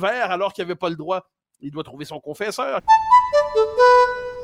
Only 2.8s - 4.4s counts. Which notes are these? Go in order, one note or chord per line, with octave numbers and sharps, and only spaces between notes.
A5
B5
D5
A4
B4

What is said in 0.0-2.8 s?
verre alors qu'il avait pas le droit. Il doit trouver son confesseur.